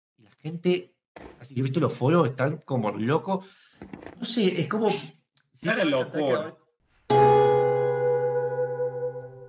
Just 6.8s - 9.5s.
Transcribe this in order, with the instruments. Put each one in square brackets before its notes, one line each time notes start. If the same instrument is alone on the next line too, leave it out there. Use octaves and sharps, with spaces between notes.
[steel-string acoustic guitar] C3 G#4 [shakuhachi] B4